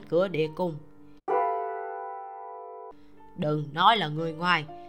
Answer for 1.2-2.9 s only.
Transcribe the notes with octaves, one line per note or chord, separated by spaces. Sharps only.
G4 A4 B4 F5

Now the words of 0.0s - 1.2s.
cửa địa cung.